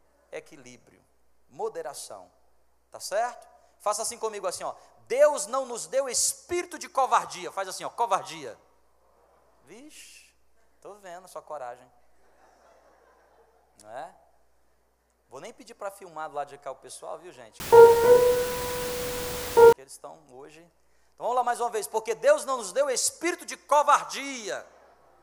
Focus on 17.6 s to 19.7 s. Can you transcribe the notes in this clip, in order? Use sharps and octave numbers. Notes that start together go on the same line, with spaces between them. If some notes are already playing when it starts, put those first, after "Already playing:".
A#4
B4
A#4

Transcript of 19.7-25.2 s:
Que eles estão hoje. Então vamos lá mais uma vez. Porque Deus não nos deu espírito de covardia,